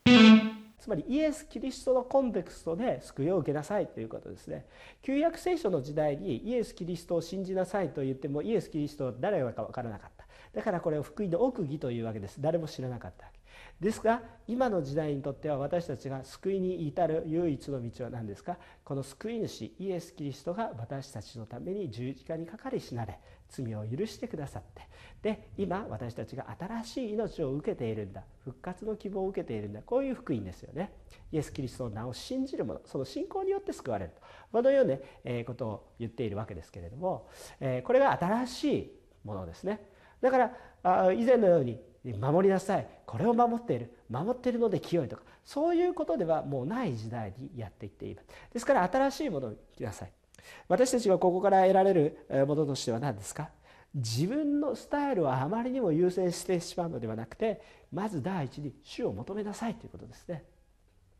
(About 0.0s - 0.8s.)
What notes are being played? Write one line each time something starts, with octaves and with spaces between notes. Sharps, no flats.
B3
A3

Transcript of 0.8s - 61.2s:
つまりイエス・キリストのコンテクストで救いを受けなさいということですね。旧約聖書の時代にイエス・キリストを信じなさいと言ってもイエス・キリストは誰か分からなかった。だからこれを福音の奥義というわけです。誰も知らなかったわけ。ですが今の時代にとっては私たちが救いに至る唯一の道は何ですか？この救い主イエス・キリストが私たちのために十字架にかかり死なれ罪を許してくださって。で今私たちが新しい命を受けているんだ。復活の希望を受けているんだ。こういう福音ですよね。イエス・キリストの名を信じる者その信仰によって救われると。このような、ね、ことを言っているわけですけれどもこれが新しいものですね。だから以前のように守りなさい。これを守っている。守っているので清いとか。そういうことではもうない時代にやっていっています。ですから新しいものを着なさい。私たちがここから得られるものとしては何ですか？自分のスタイルをあまりにも優先してしまうのではなくてまず第一に主を求めなさいということですね。